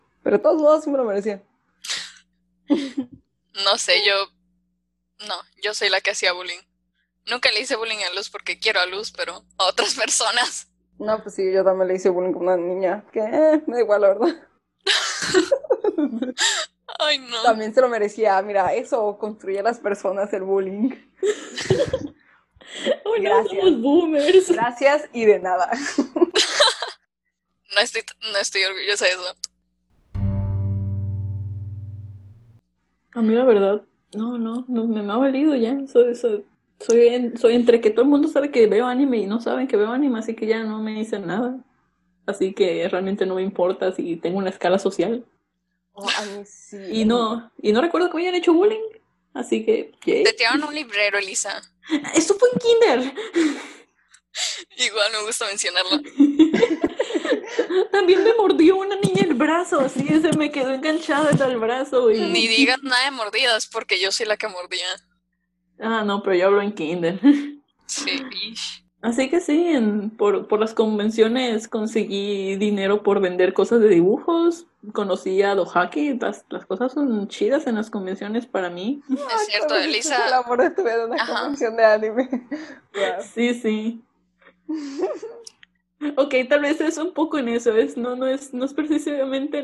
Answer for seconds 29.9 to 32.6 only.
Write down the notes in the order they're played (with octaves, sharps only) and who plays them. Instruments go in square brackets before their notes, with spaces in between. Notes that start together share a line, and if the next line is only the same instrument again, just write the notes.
[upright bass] G2 A#2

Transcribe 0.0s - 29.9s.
Pero de todos modos sí me lo merecía. No sé, yo. No, yo soy la que hacía bullying. Nunca le hice bullying a Luz porque quiero a Luz, pero a otras personas. No, pues sí, yo también le hice bullying con una niña. Que eh, me da igual, la verdad. Ay, no. También se lo merecía. Mira, eso construye a las personas el bullying. Oh, Gracias. boomers. Gracias y de nada. no, estoy, no estoy orgullosa de eso.